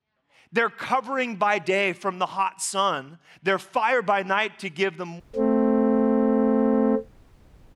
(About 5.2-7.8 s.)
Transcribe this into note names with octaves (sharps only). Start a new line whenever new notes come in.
A3 C4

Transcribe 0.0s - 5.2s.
Their covering by day from the hot sun, their fire by night to give them